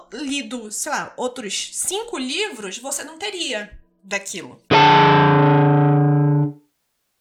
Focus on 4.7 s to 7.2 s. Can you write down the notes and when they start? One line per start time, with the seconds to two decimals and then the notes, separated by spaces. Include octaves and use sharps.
4.71 D3 G#4 D#5 A5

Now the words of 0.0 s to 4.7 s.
lido, sei lá, outros cinco livros, você não teria daquilo.